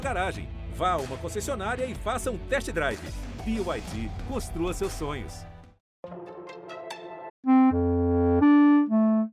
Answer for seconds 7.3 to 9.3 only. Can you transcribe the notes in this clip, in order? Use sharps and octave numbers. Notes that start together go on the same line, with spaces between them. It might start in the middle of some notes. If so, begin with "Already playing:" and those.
C4
F2
D4
A3